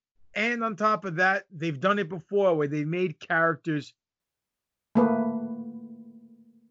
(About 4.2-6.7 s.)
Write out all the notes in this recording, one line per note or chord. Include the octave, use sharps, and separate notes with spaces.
A3 A#3 B4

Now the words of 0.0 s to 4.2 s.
And on top of that, they've done it before where they made characters